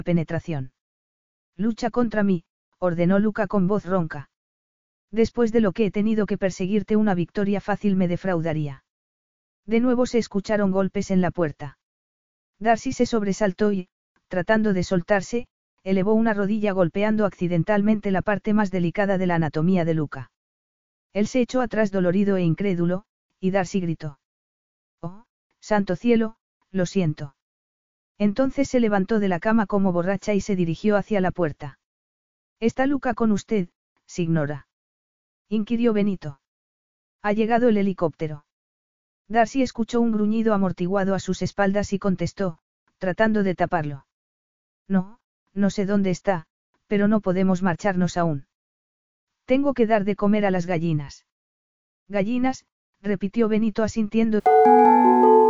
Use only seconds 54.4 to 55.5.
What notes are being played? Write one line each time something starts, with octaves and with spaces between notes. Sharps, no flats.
A4 F#5
B3 G#5
G#5
B3 A5
F#4
A4